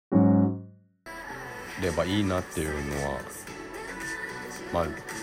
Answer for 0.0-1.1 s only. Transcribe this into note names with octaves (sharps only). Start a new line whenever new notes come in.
G#2 F#3 C#4 F#4